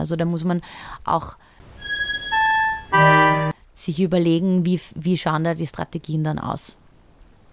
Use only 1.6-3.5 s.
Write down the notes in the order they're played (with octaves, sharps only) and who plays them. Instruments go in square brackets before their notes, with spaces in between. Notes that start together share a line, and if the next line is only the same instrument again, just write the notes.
[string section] G#6
[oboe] A5
[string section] D#3 D5 [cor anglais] G4 [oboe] B5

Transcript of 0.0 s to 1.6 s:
Also da muss man auch